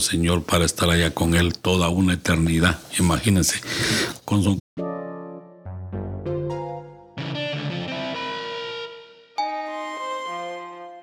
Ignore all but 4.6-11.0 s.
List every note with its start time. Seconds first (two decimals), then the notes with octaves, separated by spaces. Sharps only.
4.77 F3 C#4 F4 A4 D5 D#5
5.65 F#2
5.93 G1 F#2 G3
6.25 G#1 D3 F4 C5
6.50 B4 F5 G#5 A#5
7.18 C#3 E3
7.35 D4
7.53 C#2 D3
7.70 F2 F3
7.88 C4 E4
8.14 A#4 B5
9.38 D#4 G#5
9.70 C6
10.00 C5
10.30 F3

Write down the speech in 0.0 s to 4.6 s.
Señor para estar allá con Él toda una eternidad. Imagínense, son